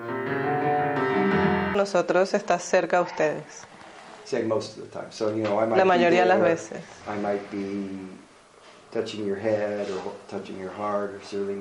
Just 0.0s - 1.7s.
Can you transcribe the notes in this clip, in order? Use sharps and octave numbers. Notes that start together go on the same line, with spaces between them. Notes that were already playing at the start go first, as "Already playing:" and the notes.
Already playing: A#2
C3
C#3
D3
D3
C#3
C3
G#2
G2
F2
F2